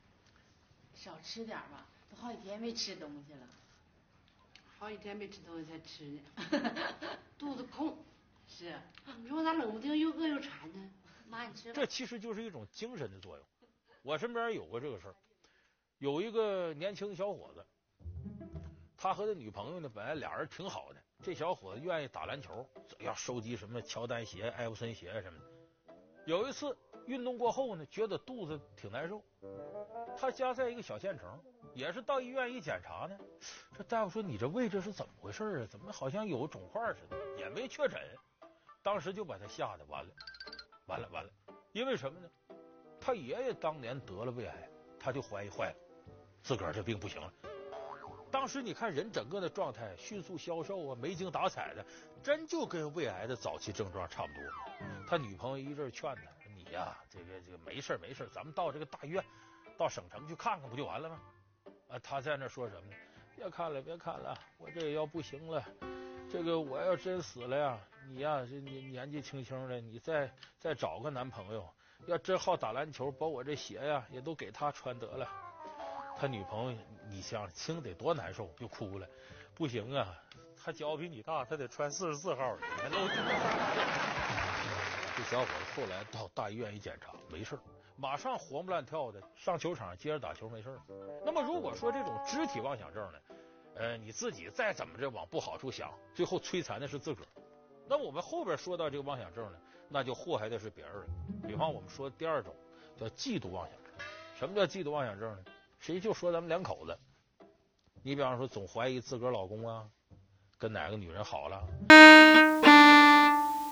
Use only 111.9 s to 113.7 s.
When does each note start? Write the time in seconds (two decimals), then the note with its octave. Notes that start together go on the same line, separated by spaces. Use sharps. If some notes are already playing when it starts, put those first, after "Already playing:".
Already playing: D#4
112.63 D4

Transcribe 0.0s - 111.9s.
少吃点吧，都好几天没吃东西了。好几天没吃东西才吃呢，肚子空。是，你说我咋冷不丁又饿又馋呢？妈，你吃。这其实就是一种精神的作用。我身边有过这个事儿，有一个年轻小伙子，他和他女朋友呢，本来俩人挺好的。这小伙子愿意打篮球，要收集什么乔丹鞋、艾弗森鞋什么的。有一次运动过后呢，觉得肚子挺难受。他家在一个小县城，也是到医院一检查呢，这大夫说，你这胃这是怎么回事啊？怎么好像有肿块似的？也没确诊。当时就把他吓得完了，完了完了，因为什么呢？他爷爷当年得了胃癌，他就怀疑坏了，自个儿这病不行了。当时你看人整个的状态迅速消瘦啊，没精打采的，真就跟胃癌的早期症状差不多。他女朋友一阵劝他：“你呀、这个这个没事没事，咱们到这个大医院，到省城去看看不就完了吗？”啊，他在那说什么呢？别看了，别看了，我这要不行了，这个我要真死了呀，你呀，这你年纪轻轻的，你再再找个男朋友。要真好打篮球，把我这鞋呀也都给他穿得了。他女朋友，你想听得多难受，就哭了。不行啊，他脚比你大，他得穿四十四号的。这小伙子后来到大医院一检查，没事，马上活蹦乱跳的上球场接着打球，没事。那么如果说这种肢体妄想症呢，呃，你自己再怎么着往不好处想，最后摧残的是自个儿。那我们后边说到这个妄想症呢，那就祸害的是别人了。比方我们说第二种叫嫉妒妄想症。什么叫嫉妒妄想症呢？谁就说咱们两口子，你比方说总怀疑自个儿老公啊跟哪个女人好了，